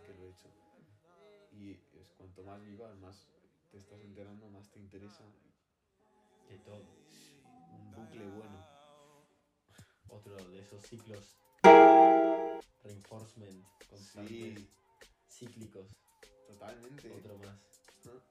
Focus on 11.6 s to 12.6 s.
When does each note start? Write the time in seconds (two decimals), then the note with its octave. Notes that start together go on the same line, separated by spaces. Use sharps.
11.64 E4 G4 G#4 A#4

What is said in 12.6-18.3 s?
reinforcement constantes, Sí, cíclicos. totalmente. Otro más.